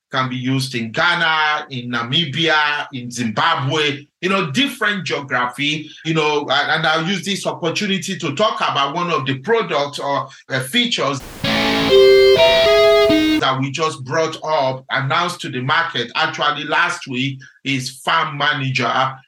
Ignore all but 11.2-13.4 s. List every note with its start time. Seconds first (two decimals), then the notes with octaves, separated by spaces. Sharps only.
11.44 A3 C#4
11.89 G4 C5
12.37 B4 E5 A#5
12.66 G#4
13.10 D#4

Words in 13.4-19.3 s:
that we just brought up, announced to the market actually last week is Farm Manager.